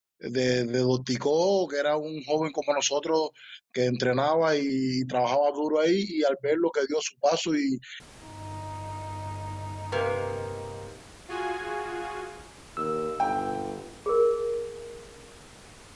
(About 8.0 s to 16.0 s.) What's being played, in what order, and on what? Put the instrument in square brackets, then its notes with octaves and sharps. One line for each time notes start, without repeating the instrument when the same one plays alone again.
[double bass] G1 D#4
[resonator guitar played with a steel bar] C3 A#3 [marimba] B4
[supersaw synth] F4 F#4 G#4 G#5
[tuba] D#2 [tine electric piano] E6
[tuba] G1 [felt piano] G5
[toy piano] G#4 A#4